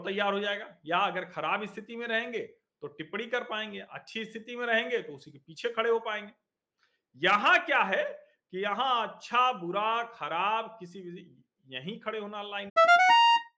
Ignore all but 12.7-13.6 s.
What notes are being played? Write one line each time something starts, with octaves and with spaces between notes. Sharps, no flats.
E5
F5
F#5
A#5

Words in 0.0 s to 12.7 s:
तैयार हो जाएगा। या अगर खराब स्थिति में रहेंगे तो टिप्पणी कर पाएँगे, अच्छी स्थिति में रहेंगे तो उसी के पीछे खड़े हो पाएँगे। यहाँ क्या है कि यहाँ अच्छा बुरा, खराब, किसी यहीं खड़े होना, लाइन